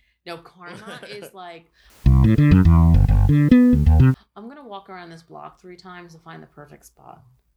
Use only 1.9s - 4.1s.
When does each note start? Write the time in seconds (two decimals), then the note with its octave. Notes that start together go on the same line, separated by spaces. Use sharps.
2.06 C2
2.24 A2
2.38 D3
2.51 F#2
2.65 E2
2.94 G1
3.08 G1
3.29 D3
3.51 B3
3.73 D2
3.86 D#2
4.00 C3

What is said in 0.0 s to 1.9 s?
No, Karma is like,